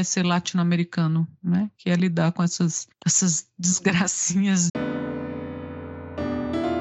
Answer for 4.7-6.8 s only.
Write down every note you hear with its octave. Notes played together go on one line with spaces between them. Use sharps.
F1 F2 D3 B3
F1 E2 B2 D4
E4
F4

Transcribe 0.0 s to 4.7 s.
ser latino-americano, né? Que é lidar com essas, essas desgracinhas